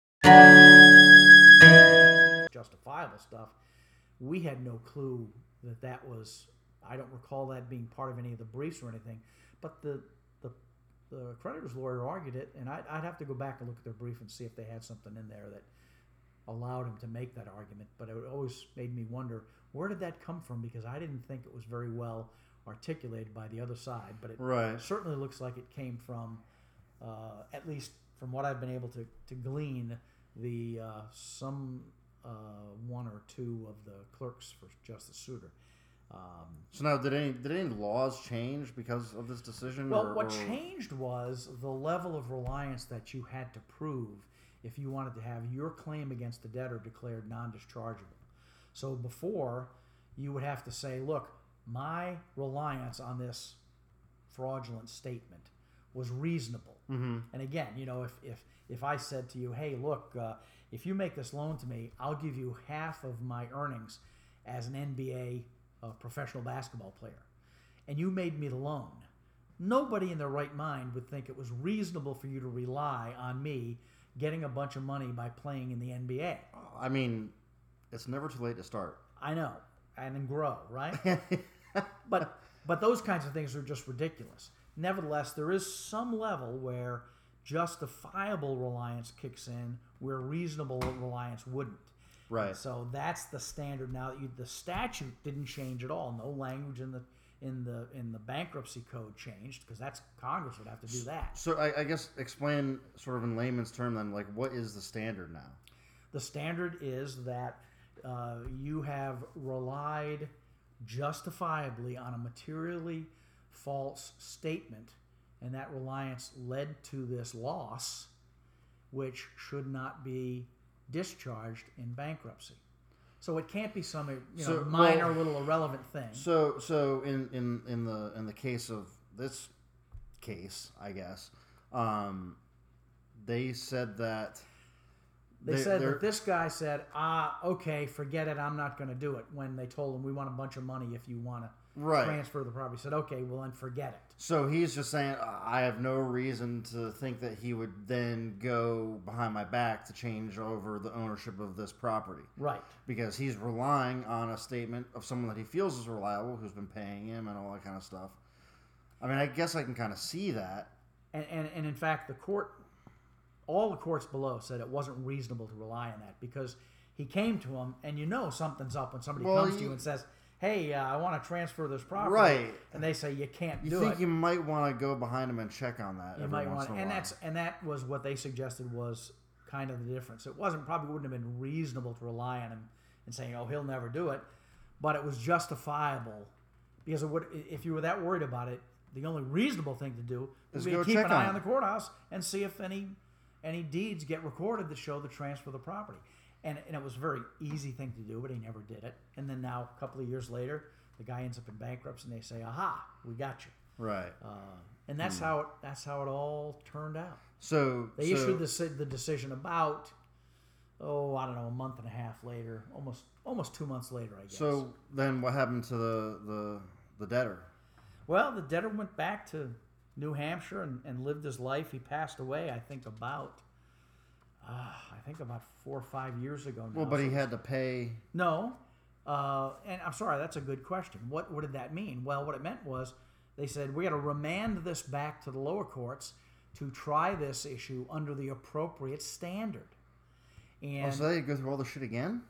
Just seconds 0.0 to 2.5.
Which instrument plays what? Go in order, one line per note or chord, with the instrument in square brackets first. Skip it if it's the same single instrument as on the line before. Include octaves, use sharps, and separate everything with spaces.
[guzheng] D3 F#3 B5 [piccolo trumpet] G#6
[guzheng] E3 D#5